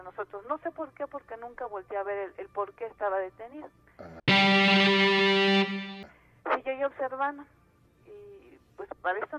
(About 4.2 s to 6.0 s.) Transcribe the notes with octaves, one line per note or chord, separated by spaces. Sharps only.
G3 G4